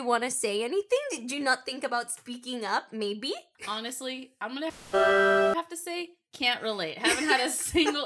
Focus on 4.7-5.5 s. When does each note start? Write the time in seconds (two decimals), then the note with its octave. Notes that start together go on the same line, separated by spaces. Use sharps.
4.94 G3 E5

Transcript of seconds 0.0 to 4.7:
want to say anything? Did you not think about speaking up? Maybe." honestly, I'm gonna